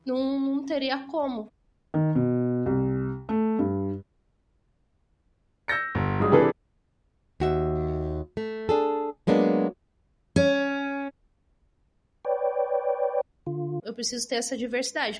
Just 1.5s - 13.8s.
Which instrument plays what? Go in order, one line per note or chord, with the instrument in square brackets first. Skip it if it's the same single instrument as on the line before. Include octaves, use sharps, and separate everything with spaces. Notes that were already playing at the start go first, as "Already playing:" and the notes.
[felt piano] D#3
B2
C2
A3
G2
[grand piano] E6 G6 A#6 C#7
G1
G2 F#3 G#3 D#6
C3 E3 D4 G#4 A4 B4
[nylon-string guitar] D#2 F#4 E5
A3
D4 G#4 A4
F#3 G#3 A#3 B3 D4
[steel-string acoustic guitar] C#4
[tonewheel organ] B4 C#5 D5 G5
D3 F4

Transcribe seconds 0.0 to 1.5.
Não, não teria como.